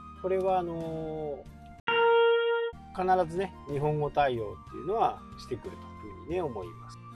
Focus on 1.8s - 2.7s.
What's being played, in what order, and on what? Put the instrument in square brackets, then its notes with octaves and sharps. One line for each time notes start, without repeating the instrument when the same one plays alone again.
[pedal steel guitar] A#4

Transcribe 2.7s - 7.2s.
必ずね、日本語対応っていうのはしてくるというふうにね、思います。